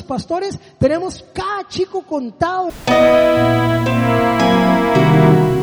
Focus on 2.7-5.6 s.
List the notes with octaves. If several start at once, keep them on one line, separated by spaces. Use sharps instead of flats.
B3 E4 D#5
A#2
A#3 C4 E4
F#3 C4 G#5
C3 D#3 G3 F#4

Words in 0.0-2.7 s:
pastores, tenemos cada chico contado,